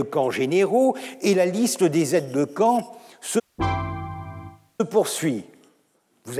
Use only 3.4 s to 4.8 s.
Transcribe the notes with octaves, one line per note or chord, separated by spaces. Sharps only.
G#1 F#2 E4 G5 C6 D6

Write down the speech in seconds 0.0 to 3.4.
camp généraux et la liste des aides de camp se